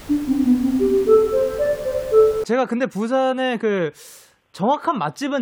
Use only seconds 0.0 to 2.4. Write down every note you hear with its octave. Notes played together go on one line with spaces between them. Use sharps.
D4
C4
B3
C4
G4
A4
C5
D5
C5
A4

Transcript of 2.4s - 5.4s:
제가 근데 부산에 그, 정확한 맛집은